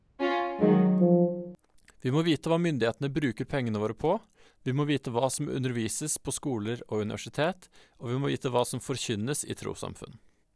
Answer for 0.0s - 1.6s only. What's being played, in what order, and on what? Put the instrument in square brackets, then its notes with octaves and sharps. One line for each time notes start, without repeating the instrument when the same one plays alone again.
[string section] C#4 F4
[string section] D#3 F#3 [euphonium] G#3
[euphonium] F3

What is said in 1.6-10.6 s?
Vi må vite hva myndighetene bruker pengene våre på, vi må vite hva som undervises på skoler og universitet, og vi må vite hva som forkynnes i trossamfunn.